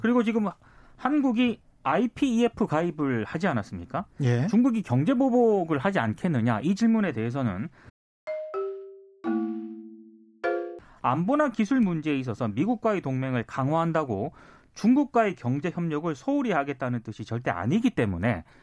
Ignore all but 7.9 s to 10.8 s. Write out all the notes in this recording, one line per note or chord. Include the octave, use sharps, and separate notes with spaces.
D#5
G4
A3 A#3 E4
F4 G#4 B4 C5 F5